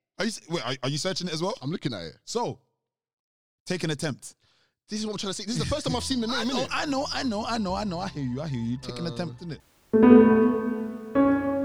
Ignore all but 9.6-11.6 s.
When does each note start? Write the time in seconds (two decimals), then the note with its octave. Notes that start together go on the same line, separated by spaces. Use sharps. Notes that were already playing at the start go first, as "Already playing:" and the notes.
9.93 A3
10.03 B3
10.10 A3
11.15 C#4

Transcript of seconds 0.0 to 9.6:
Are you wait? Are, are you searching it as well? I'm looking at it. So, take an attempt. This is what I'm trying to say. This is the first time I've seen the I name. know, innit? I know, I know, I know, I know. I hear you. I hear you. Take an Uh, attempt, innit?